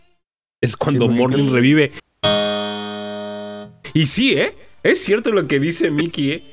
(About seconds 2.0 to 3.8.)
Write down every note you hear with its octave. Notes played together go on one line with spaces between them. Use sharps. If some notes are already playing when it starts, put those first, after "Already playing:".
G#2 D#4 C#6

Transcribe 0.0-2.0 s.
Es cuando Sí, Morning revive.